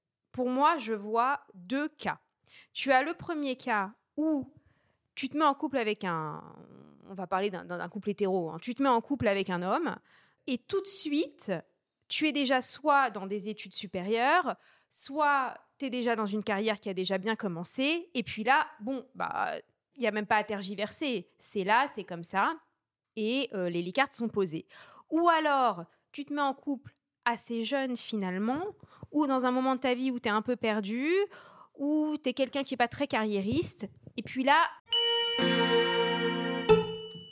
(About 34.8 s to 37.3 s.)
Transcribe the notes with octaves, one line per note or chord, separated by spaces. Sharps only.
A#4 F#7
F3 A#3 C4
A4